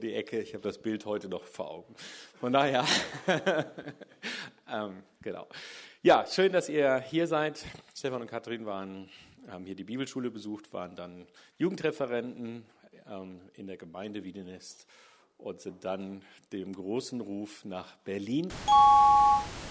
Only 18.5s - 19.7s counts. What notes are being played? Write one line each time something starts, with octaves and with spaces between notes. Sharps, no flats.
G#5 C#6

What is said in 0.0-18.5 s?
die Ecke. Ich habe das Bild heute noch vor Augen. Von daher, ähm, genau. Ja, schön, dass ihr hier seid. Stefan und Kathrin waren, haben hier die Bibelschule besucht, waren dann Jugendreferenten ähm, in der Gemeinde Wiedenest und sind dann dem großen Ruf nach Berlin